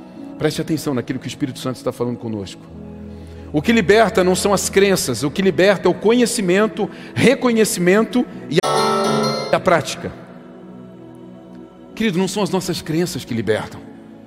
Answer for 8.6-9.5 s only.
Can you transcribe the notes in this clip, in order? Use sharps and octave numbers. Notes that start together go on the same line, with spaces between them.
D3 C4 D#4 F#4 E5 C#6
G3 A3 F4 G4 A#4
D2 C#3 E3 E4 E5
C5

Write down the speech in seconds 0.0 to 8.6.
Preste atenção naquilo que o Espírito Santo está falando conosco. O que liberta não são as crenças, o que liberta é o conhecimento, reconhecimento e